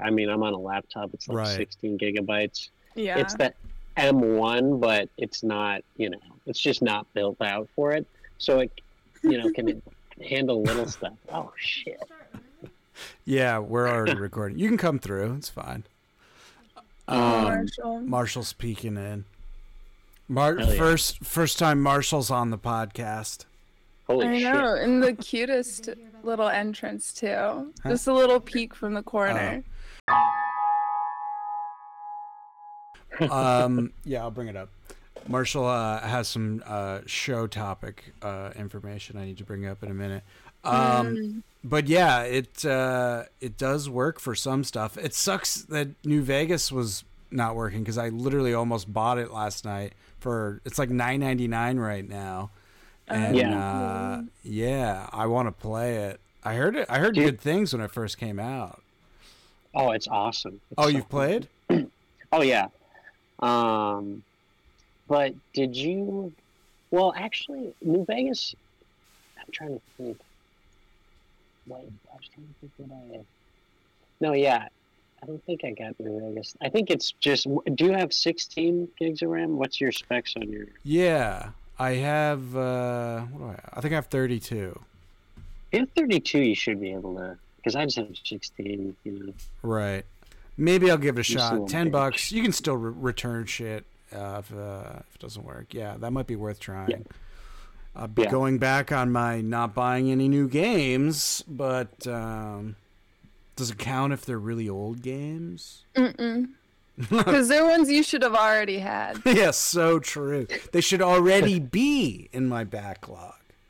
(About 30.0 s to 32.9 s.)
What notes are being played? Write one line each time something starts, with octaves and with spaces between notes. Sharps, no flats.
G#5 A5 B5 C#6 D#6 A6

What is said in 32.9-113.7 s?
um, yeah, I'll bring it up. Marshall uh, has some uh, show topic uh, information I need to bring up in a minute. Um, But yeah, it uh, it does work for some stuff. It sucks that New Vegas was not working because I literally almost bought it last night for it's like nine ninety nine right now, and Yeah. uh, yeah, I want to play it. I heard it. I heard Dude. good things when it first came out. Oh, it's awesome. It's Oh, so you've played? Oh yeah. Um but did you well actually New Vegas I'm trying to think. I was trying to think what I No, yeah. I don't think I got New Vegas. I think it's just do you have 16 gigs of RAM? What's your specs on your Yeah, I have. Uh, what do I? Have? I think I have thirty two. If you have 32 you should be able to because I just have 16, you know. Right. maybe I'll give it a a shot. Ten bucks. You can still re- return shit uh, if, uh, if it doesn't work. Yeah, that might be worth trying. I'll be Yeah. going back on my not buying any new games, but um, does it count if they're really old games? Mm-mm. Because they're ones you should have already had. yes, so true. They should already be in my backlog.